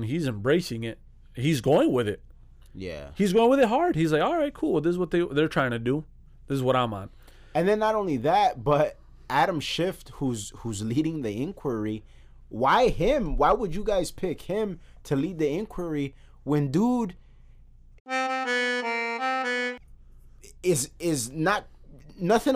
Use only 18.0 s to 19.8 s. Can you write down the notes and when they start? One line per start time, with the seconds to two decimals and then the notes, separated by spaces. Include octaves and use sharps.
18.09 C4
18.28 C4
18.45 B3
18.83 A#3
19.19 C4
19.43 B3